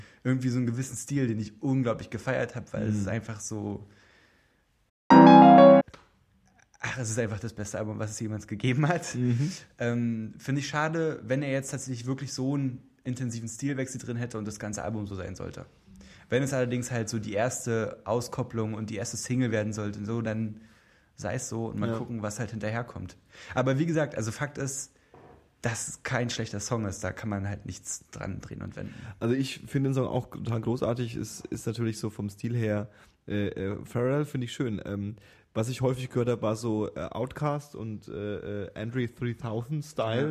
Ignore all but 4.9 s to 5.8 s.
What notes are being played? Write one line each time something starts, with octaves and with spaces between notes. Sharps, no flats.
E3 G3 C4 A#5
G#5
F5
C#5